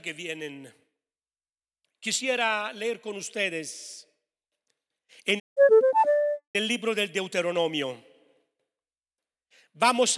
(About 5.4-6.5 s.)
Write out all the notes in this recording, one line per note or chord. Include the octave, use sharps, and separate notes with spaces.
C#5
A4
C5
A5
D5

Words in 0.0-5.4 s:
que vienen. Quisiera leer con ustedes en